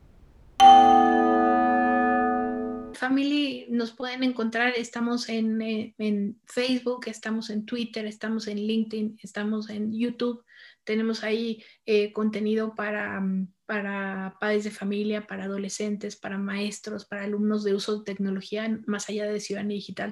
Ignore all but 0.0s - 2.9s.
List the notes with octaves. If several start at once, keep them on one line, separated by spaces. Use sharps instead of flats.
A2 B3 G5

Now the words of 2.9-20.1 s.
Family nos pueden encontrar, estamos en, en Facebook, estamos en Twitter, estamos en LinkedIn, estamos en YouTube tenemos ahí eh, contenido para, mm, para padres de familia, para adolescentes, para maestros, para alumnos de uso de tecnología, más allá de ciudadanía digital,